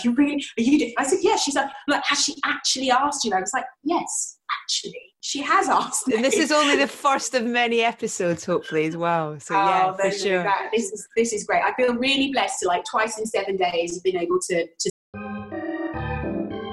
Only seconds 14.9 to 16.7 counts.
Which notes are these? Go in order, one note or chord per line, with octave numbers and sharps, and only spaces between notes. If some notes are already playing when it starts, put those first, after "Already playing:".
G2 G#3 C5 G5 D#6
D#4 E4 F#4 D5 A#5
D2 A2 B4 G5 A5 D#6
F#3 G#3 C4 D4 E4
G2 A3 G4 C6 C#6 G6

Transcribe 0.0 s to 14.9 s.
Are you really? Are you?" do-" I said, "Yeah." She's like, "Like, has she actually asked you?" I was like, "Yes, actually, she has asked." Me. and this is only the first of many episodes, hopefully, as well. So yeah, oh, for no, no, sure. that- this is this is great. I feel really blessed to like twice in seven days have been able to to